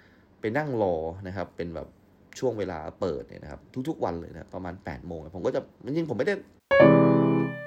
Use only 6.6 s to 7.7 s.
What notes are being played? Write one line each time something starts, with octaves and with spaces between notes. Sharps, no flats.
C#5
C3 E3 G#3 D5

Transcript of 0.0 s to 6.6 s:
ไปนั่งรอนะครับ เป็นแบบ ช่วงเวลาเปิดเนี่ยนะครับ ทุกๆ วันเลยนะประมาณ8ปดโมงผมก็จะจริงๆผมไม่ได้